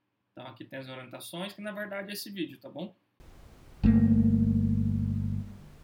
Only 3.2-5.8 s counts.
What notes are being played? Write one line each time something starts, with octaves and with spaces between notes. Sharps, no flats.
G1 A3 A#3